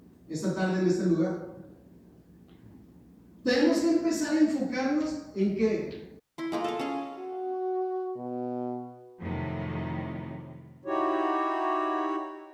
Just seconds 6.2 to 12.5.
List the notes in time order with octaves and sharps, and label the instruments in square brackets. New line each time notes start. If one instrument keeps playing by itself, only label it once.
[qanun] E4 C6
G#3 A#3 F4
A4 F5
C#4 G#4
[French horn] F#4
B2
[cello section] F2 A2 C3 D#3 F#3
[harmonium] D#4 E4 F#4 G4 C#5